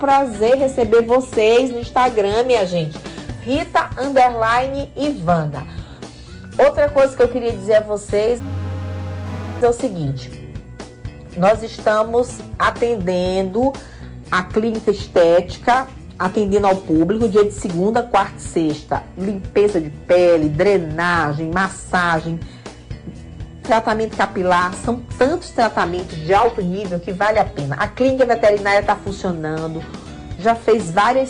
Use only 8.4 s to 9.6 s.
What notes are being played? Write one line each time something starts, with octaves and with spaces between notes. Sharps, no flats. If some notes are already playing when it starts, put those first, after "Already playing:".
Already playing: F#2 D#3 G#3 C4
A2 E3 G#3 B3